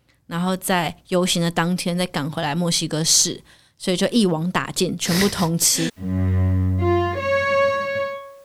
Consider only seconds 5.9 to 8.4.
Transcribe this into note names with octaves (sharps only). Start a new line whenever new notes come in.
F#2
F4
C#5